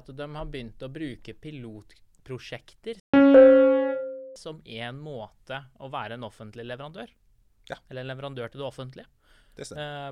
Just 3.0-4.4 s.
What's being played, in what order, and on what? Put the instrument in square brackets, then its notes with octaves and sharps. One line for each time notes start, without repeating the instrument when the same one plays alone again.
[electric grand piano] C#4
[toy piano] C5